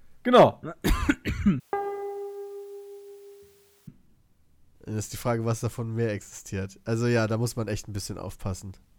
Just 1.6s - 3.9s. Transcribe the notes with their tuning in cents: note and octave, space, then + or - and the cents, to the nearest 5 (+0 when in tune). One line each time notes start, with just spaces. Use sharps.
G4 +45